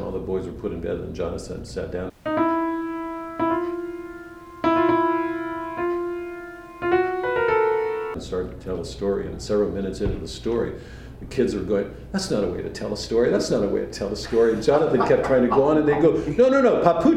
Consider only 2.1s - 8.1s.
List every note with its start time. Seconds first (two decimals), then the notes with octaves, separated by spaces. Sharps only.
2.26 D#4
2.37 E4
3.39 E4
3.50 F4
4.64 E4
4.76 F4
4.89 E4
5.77 F4
6.82 F4
6.91 F#4
7.23 B4
7.36 A#4
7.48 A4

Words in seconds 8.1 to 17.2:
and started to tell a story. And several minutes into the story, the kids were going, "That's not a way to tell a story. That's not a way to tell a story." And Jonathan kept trying to go on, and they go, "No, no, no. Papu